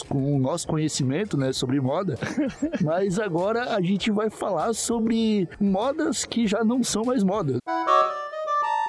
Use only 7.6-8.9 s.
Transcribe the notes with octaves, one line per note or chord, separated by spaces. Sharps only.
E4 F#5
F#4 C#5 D#5 D6 E6
D5
D#5
D5 D6
A5 A#5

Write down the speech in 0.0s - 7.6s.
com o nosso conhecimento, né, sobre moda. Mas agora a gente vai falar sobre modas que já não são mais modas,